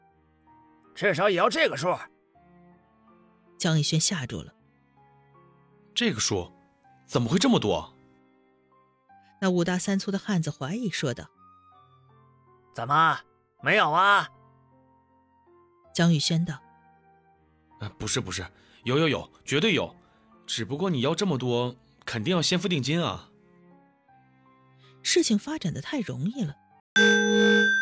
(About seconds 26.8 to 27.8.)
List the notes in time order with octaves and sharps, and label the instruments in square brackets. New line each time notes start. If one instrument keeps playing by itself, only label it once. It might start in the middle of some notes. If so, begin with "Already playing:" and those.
[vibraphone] G#3 G#4 A#4 [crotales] G6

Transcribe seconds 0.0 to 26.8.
至少也要这个数。江逸轩吓住了。这个数，怎么会这么多？那五大三粗的汉子怀疑说道：“怎么没有啊？”江宇轩道：“不是不是，有有有，绝对有。只不过你要这么多，肯定要先付定金啊。”事情发展的太容易了，